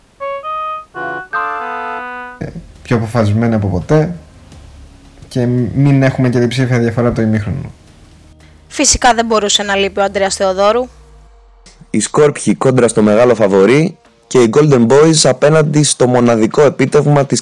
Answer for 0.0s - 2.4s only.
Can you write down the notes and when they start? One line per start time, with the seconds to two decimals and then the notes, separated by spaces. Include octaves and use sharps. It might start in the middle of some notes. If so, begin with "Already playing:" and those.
0.21 C#5
0.44 D#5
0.95 C#3 E3 F4 F#4
1.33 D4 A4 F5 A5 C6 D#6 G6
1.60 B3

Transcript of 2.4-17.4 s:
πιο αποφασισμένοι από ποτέ και μην έχουμε και διψήφια διαφορά από το ημίχρονο. Φυσικά δεν μπορούσε να λείπει ο Ανδρέας Θεοδόρου. Οι Σκόρπιοι κόντρα στο μεγάλο φαβορή και οι Golden Boys απέναντι στο μοναδικό επίτευγμα της